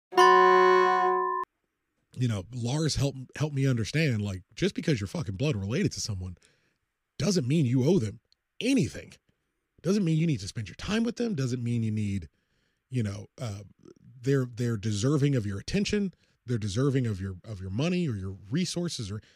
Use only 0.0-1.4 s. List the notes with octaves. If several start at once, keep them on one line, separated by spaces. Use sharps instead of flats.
F#3 F#4 B5 C6 A6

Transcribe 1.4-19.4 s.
you know, Lars helped helped me understand like just because you're fucking blood related to someone doesn't mean you owe them anything. Doesn't mean you need to spend your time with them. Doesn't mean you need, you know, uh, they're they're deserving of your attention. They're deserving of your of your money or your resources or